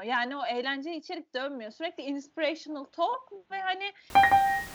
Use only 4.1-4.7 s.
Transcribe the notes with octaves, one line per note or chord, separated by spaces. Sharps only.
G5
A#6
G5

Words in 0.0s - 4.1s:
Yani o eğlenceli içerik dönmüyor. Sürekli inspirational talk ve hani